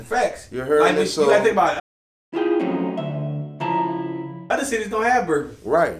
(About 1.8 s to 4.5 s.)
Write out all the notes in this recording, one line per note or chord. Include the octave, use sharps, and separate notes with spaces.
E4 F4 G#4 G5
F3 F#3 A3 C4 C#4 D#4
D2 E5
C#3 F3 E4 A5 A#5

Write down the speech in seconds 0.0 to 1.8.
Facts. You heard like, me, You so- gotta think about it.